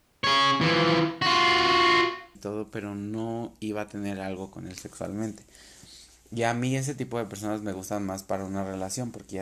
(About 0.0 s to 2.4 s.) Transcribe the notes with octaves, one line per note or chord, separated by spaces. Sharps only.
G#4 C#5
E3 F3
F4 F#4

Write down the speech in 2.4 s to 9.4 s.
todo, pero no iba a tener algo con él sexualmente. Y a mí ese tipo de personas me gustan más para una relación porque ya